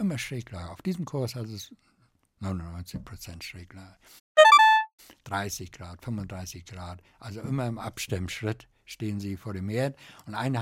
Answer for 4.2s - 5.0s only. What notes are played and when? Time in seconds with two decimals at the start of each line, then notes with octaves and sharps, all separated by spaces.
4.38 D#5
4.45 A5
4.52 D6
4.59 A5